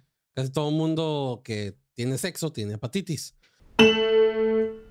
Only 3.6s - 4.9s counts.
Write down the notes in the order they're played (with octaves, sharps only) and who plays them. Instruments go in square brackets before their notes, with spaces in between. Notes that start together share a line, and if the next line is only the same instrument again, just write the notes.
[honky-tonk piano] A3 E7 F#7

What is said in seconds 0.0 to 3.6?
Casi todo mundo que tiene sexo tiene hepatitis,